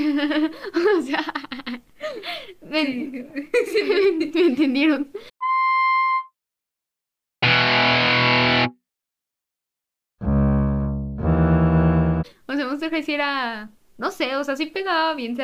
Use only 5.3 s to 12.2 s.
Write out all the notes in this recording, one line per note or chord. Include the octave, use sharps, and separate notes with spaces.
C6
B2 E3
C#2
D#2 E3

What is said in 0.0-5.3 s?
o sea, me, me entendieron.